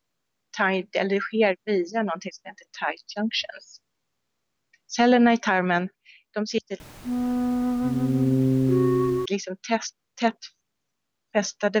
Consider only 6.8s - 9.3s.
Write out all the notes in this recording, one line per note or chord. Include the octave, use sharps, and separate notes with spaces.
B3
C3
F#4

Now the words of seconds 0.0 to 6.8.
tight, eller det sker via någonting som heter tight junctions. Cellerna i tarmen, de sitter